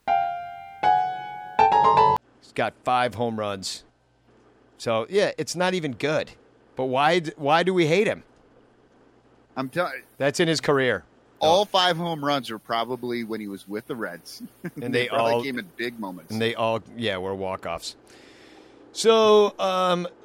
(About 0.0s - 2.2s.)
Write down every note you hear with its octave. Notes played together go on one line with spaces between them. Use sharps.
F5 G5
F#5 G#5
G5 A5
G#5 A#5
A#5 C6
A5 B5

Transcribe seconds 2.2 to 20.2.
He's got five home runs. So yeah, it's not even good. But why? Why do we hate him? I'm telling That's in his career. All five home runs are probably when he was with the Reds, And they probably all- came at big moments. And they all, yeah, were walk offs. So um,